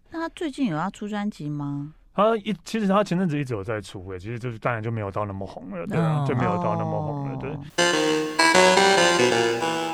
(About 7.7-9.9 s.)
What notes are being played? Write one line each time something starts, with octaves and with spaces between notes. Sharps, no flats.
F3
D#3
E4
F#3
G3
F3
B2
A#2
E3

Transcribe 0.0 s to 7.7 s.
那他最近有要出专辑吗？他一其实他前阵子一直有在出，诶，其实就是当然就没有到那么红了，对啊，就没有到那么红了，对。